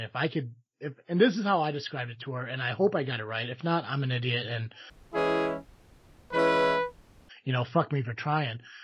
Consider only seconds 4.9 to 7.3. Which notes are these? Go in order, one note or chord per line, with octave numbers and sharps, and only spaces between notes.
E3 G#3 C#4 E4 G#4
E3 G#3 C#4 E4 B4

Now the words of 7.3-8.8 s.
you know, fuck me for trying.